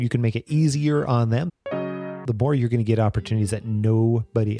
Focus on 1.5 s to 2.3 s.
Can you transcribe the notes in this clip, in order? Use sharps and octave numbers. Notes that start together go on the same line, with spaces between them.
C#5
C#3 F#3 C#4 D#5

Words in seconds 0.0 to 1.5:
you can make it easier on them